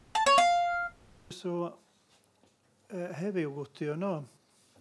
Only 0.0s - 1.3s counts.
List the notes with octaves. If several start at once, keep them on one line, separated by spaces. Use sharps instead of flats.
A5
C#5
F5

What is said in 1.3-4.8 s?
så eh, har vi jo gått gjennom